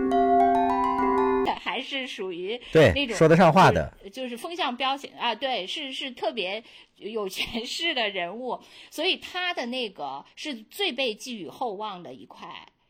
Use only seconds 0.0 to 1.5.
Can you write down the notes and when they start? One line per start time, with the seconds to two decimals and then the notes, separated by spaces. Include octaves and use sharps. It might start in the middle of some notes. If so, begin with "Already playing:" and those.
Already playing: C4 G4
0.11 F5
0.40 G5
0.55 A5
0.70 B5
0.84 C6
0.98 C4 G4 B5
1.18 A5